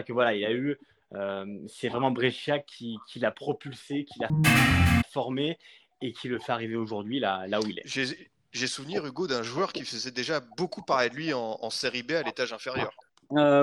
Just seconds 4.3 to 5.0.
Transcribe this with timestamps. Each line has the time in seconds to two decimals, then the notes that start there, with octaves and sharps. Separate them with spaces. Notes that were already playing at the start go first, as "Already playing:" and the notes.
Already playing: D#3
4.45 C3 A#3
4.55 C4
4.70 F2
4.85 A#3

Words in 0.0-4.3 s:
que voilà, il a eu, euh, c'est vraiment Brescia qui l'a propulsé, qui l'a